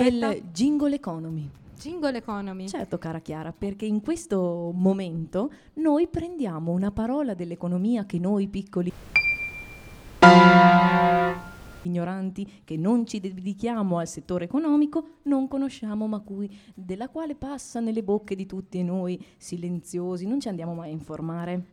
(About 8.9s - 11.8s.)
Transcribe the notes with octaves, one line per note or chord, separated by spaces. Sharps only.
D7
F3 F#3 F5 B5 F6